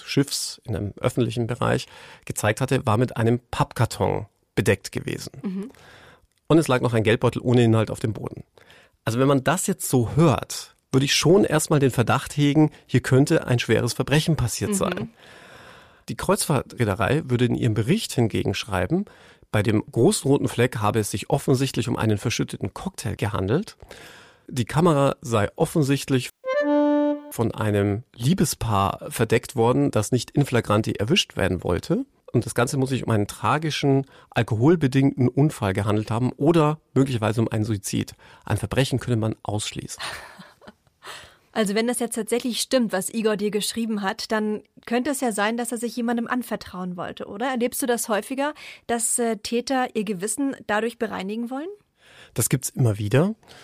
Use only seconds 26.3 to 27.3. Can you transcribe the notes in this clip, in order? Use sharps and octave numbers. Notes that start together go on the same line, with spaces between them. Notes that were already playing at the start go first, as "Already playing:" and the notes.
C5
D5
D4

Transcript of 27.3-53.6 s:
von einem Liebespaar verdeckt worden, das nicht in flagranti erwischt werden wollte. Und das Ganze muss sich um einen tragischen, alkoholbedingten Unfall gehandelt haben oder möglicherweise um einen Suizid. Ein Verbrechen könne man ausschließen. Also wenn das jetzt tatsächlich stimmt, was Igor dir geschrieben hat, dann könnte es ja sein, dass er sich jemandem anvertrauen wollte, oder? Erlebst du das häufiger, dass äh, Täter ihr Gewissen dadurch bereinigen wollen? Das gibt's immer wieder.